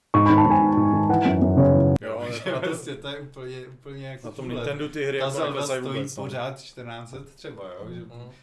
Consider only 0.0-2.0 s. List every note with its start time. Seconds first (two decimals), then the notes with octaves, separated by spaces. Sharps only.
0.14 G#2 C#6
0.26 D#3 B5
0.38 A5
0.46 G#2 G#5
0.62 D#3
0.77 G#2
0.93 D#3
1.09 E3 F#5
1.25 F#2
1.42 F#2
1.57 C#3 C#5
1.73 E3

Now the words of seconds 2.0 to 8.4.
Jo, Jo, tom- prostě to je úplně, úplně jako na tom čudle. Nintendo ty hry Ta jako Zelda stojí vůbec. no. pořád 1400 třeba, jo, že Mhm.